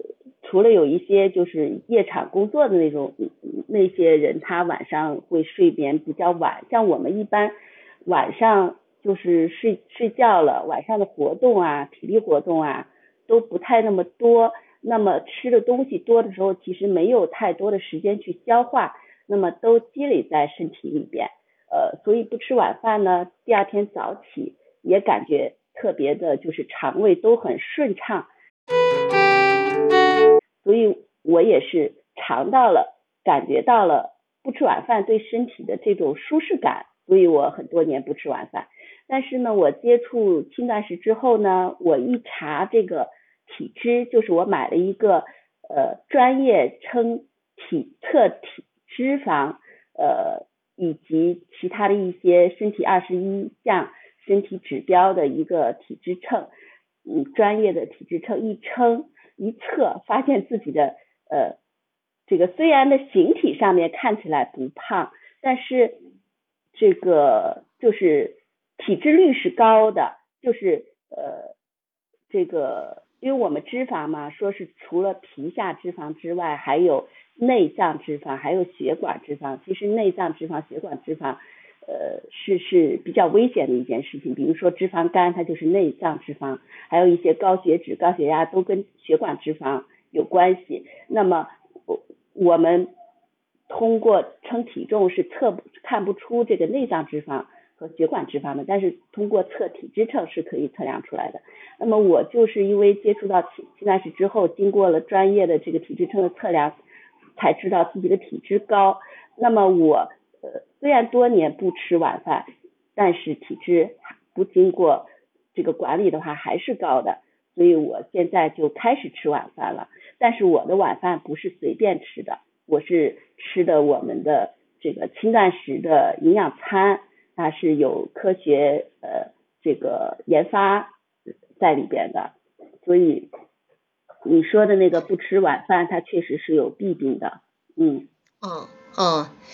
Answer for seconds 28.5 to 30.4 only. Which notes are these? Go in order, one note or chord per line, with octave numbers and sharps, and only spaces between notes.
E2 B4
C#3 F#3
E2 G4
C#3 F#3
G2
D3 A3
G2 F#4
D3 A3